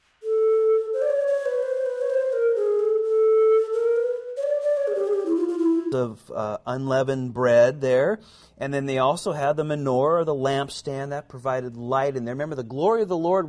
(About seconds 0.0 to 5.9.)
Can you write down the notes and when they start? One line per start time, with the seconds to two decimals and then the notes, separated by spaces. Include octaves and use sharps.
0.23 A4
0.93 C5
1.02 D5
1.10 C#5
1.27 C#5
1.46 B4
1.63 C5
1.86 B4
2.01 C#5
2.10 C5
2.33 A#4
2.56 G#4
2.79 A4
3.03 A4
3.73 A#4
3.96 B4
4.37 C#5
4.43 D5
4.61 D5
4.77 C#5
4.87 G#4
4.95 G4
5.07 G#4
5.13 G4
5.26 E4
5.36 F4
5.49 F4
5.59 E4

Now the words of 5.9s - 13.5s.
of uh, unleavened bread there. And then they also had the menorah, or the lampstand, that provided light in there. Remember, the glory of the Lord